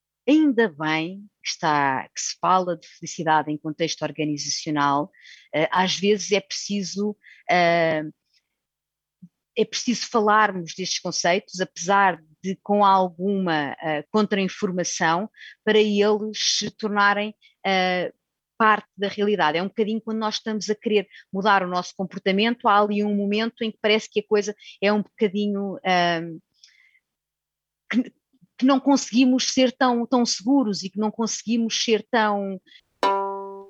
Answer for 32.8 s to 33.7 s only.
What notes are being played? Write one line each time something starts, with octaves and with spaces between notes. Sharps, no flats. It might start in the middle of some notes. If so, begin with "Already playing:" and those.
G3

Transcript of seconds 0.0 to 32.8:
ainda bem que, está, que se fala de felicidade em contexto organizacional. Uh, às vezes é preciso uh, é preciso falarmos destes conceitos, apesar de com alguma uh, contra-informação, para eles se tornarem uh, parte da realidade. É um bocadinho quando nós estamos a querer mudar o nosso comportamento, há ali um momento em que parece que a coisa é um bocadinho. Uh, que, não conseguimos ser tão, tão seguros e que não conseguimos ser tão.